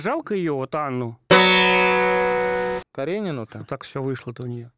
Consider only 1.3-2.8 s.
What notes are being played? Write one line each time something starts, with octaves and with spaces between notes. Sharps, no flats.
F#3 B3